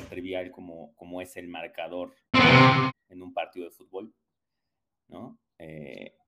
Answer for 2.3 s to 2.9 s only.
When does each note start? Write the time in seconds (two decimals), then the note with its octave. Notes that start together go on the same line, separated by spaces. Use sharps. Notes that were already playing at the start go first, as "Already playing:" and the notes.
2.34 C4
2.40 B3
2.45 E3
2.50 C3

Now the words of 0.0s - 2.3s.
trivial como, como es el marcador